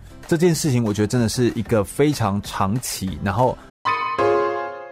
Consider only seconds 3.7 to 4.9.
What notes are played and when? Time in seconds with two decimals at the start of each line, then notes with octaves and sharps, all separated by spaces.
3.85 B5 C6 D#6 A6 C#7 D#7
4.19 F4 G#4 C5 C#5 C6